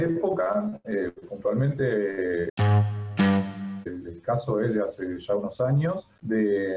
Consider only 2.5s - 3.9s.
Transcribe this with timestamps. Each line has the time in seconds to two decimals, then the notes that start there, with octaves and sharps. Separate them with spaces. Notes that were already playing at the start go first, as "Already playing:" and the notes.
2.60 G#2
3.19 G2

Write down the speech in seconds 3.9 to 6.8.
el, caso es de hace ya unos años, de